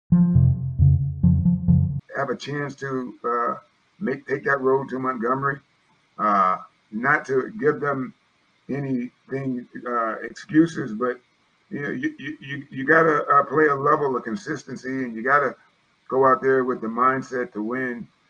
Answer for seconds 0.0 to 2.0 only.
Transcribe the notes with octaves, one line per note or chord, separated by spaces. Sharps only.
F3
F2 C3
F2 C#3
F2 C#3 F3
F3
F#2 C#3 F3